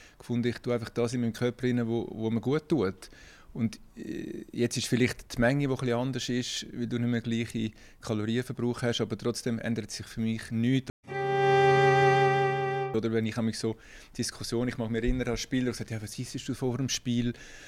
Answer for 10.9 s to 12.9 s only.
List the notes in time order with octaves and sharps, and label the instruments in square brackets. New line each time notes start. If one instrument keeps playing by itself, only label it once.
[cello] C#3 G4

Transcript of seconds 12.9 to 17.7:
Oder wenn ich mich so Diskussionen, ich mache mich erinnern als Spieler, sage, ja, was isst du vor dem Spiel?